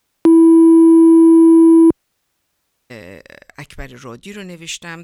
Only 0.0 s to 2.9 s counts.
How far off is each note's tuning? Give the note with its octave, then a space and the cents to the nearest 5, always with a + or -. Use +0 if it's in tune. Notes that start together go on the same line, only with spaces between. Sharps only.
E4 -5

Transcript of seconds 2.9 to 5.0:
اکبر رادی رو نوشتم